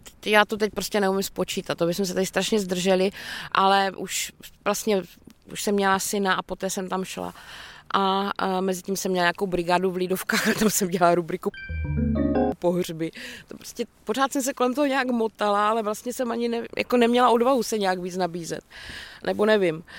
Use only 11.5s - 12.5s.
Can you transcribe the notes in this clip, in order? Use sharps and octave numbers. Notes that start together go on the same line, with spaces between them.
G6 D7
D#2
D#2 D3
A3 B3
C#4 D4 F4 C#5 D#5
B3 G#4 C5 F#5 G5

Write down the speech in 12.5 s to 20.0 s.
pohřby. To prostě pořád jsem se kolem toho nějak motala, ale vlastně jsem ani ne, jako neměla odvahu se nějak víc nabízet. Nebo nevím.